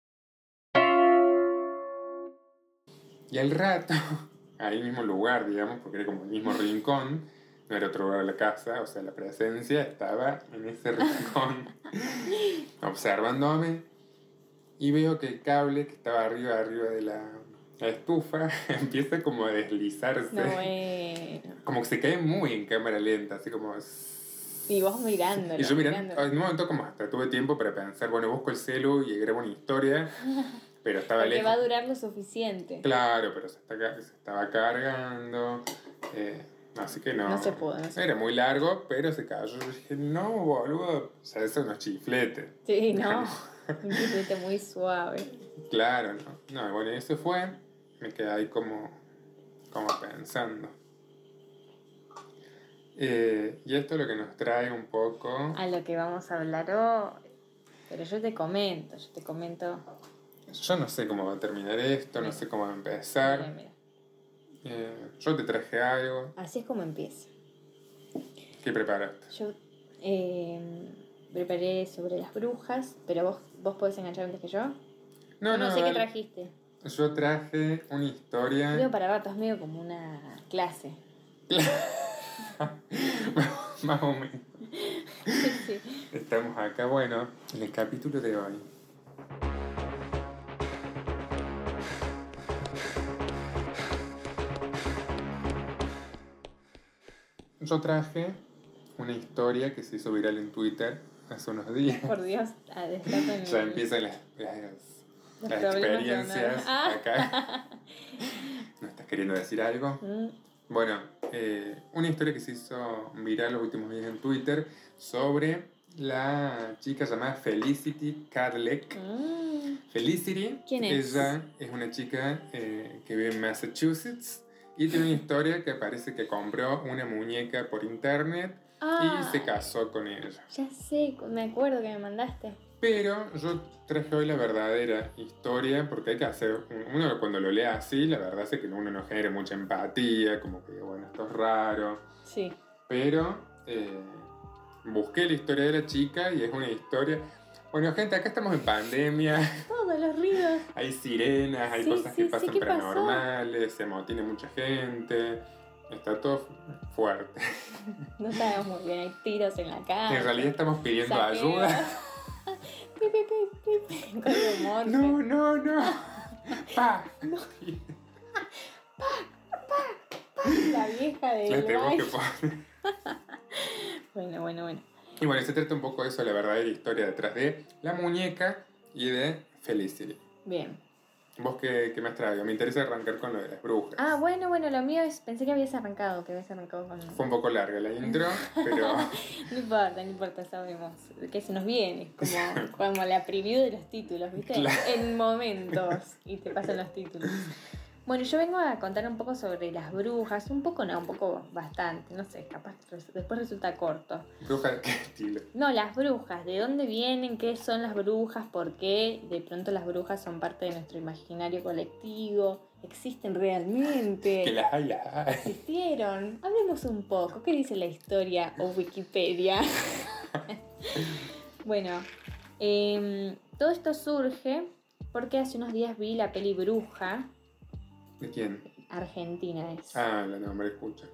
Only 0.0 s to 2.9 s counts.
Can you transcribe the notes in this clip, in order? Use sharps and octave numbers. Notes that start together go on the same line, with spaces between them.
C#4 F4 E5